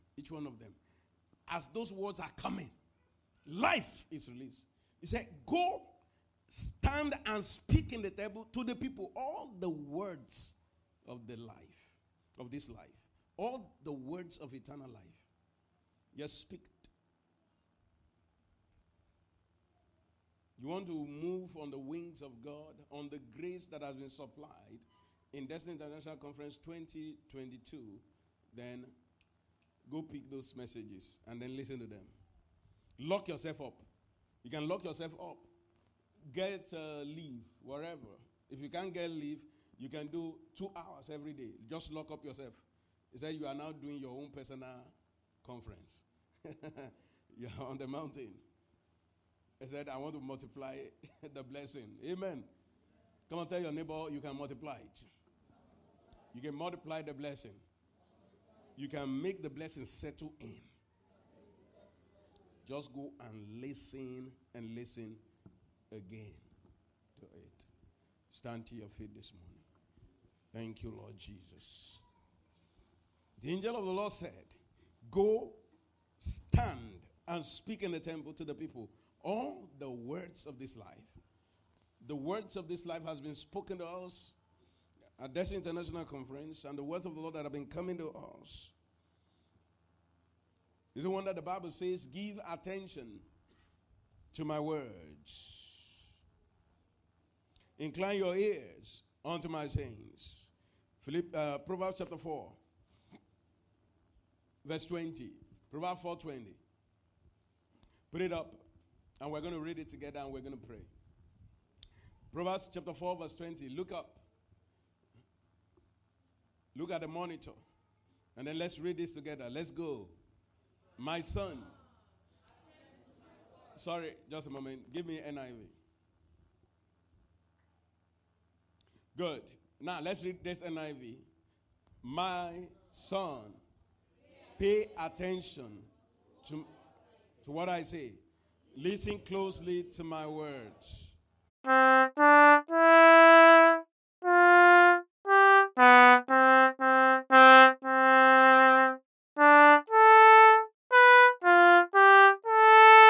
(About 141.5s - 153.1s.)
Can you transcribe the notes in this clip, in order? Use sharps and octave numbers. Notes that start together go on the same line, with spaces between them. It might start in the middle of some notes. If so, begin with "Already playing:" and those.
C4
D4
E4
F4
G4
B3
C4
C4
C4
C4
D4
A4
B4
F4
G4
A4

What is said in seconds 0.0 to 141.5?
Each one of them. As those words are coming, life is released. He said, Go, stand and speak in the table to the people all the words of the life, of this life, all the words of eternal life. Just speak You want to move on the wings of God, on the grace that has been supplied in Destiny International Conference 2022, then go pick those messages and then listen to them. Lock yourself up. You can lock yourself up. Get uh, leave, wherever. If you can't get leave, you can do two hours every day. Just lock up yourself. He said you are now doing your own personal conference. You're on the mountain. He said, I want to multiply the blessing. Amen. Come on, tell your neighbor you can multiply it. You can multiply the blessing. You can make the blessing settle in. Just go and listen and listen again to it. Stand to your feet this morning. Thank you, Lord Jesus. The angel of the Lord said, Go, stand, and speak in the temple to the people all the words of this life. The words of this life has been spoken to us at this international conference, and the words of the Lord that have been coming to us. Is the one that the Bible says, "Give attention to my words, incline your ears unto my sayings." Philipp, uh, Proverbs chapter four, verse twenty. Proverbs four twenty. Put it up. And we're going to read it together and we're going to pray. Proverbs chapter 4, verse 20. Look up. Look at the monitor. And then let's read this together. Let's go. My son. Sorry, just a moment. Give me NIV. Good. Now let's read this NIV. My son, pay attention to, to what I say. Listen closely to my words.